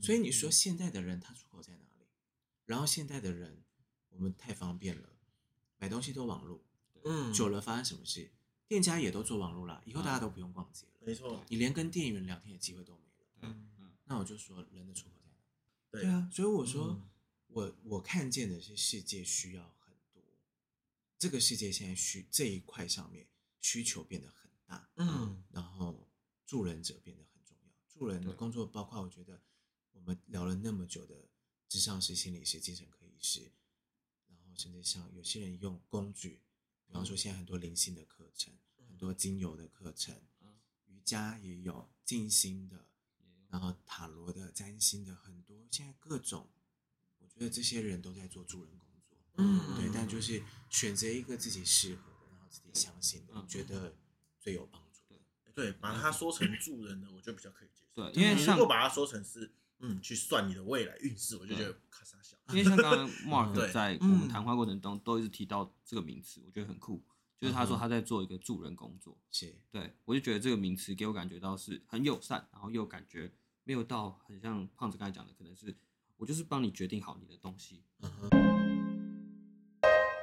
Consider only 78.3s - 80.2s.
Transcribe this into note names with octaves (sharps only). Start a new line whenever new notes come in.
F3 G#3 C#4 C5
C5 D#5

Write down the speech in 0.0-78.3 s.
所以你说现在的人他出口在哪里？然后现在的人我们太方便了，买东西都网络，嗯，久了发生什么事，店家也都做网络了，以后大家都不用逛街了。没错，你连跟店员聊天的机会都没了。嗯嗯。那我就说人的出口在哪。对啊，所以我说，嗯、我我看见的是世界需要很多，这个世界现在需这一块上面需求变得很大，嗯，然后助人者变得很重要。助人的工作包括，我觉得我们聊了那么久的咨商师、心理师、精神科医师，然后甚至像有些人用工具，比方说现在很多灵性的课程，嗯、很多精油的课程，嗯、瑜伽也有静心的。然后塔罗的、占星的很多，现在各种，我觉得这些人都在做助人工作，嗯，对，但就是选择一个自己适合的，然后自己相信的，觉得最有帮助的，对，把它说成助人的，我就比较可以接受。对，因为如果把它说成是，嗯，去算你的未来运势，我就觉得咔嚓小。因为像刚刚 Mark 在我们谈话过程中都一直提到这个名词，我觉得很酷，就是他说他在做一个助人工作，是，对，我就觉得这个名词给我感觉到是很友善，然后又感觉。没有到很像胖子刚才讲的，可能是 我就是帮你决定好你的东西，对、uh.